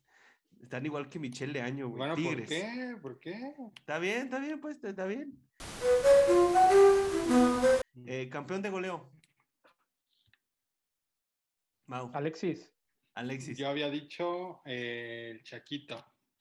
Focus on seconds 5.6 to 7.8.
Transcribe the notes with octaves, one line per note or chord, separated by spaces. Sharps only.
B4
C#5
F4
F#5
G4
E4
B3
C5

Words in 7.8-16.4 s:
Mm. Eh, campeón de goleo. Mau. Alexis. Alexis. Yo había dicho eh, el Chaquito.